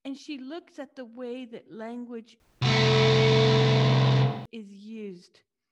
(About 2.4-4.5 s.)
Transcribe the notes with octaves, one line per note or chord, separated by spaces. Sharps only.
C2 A3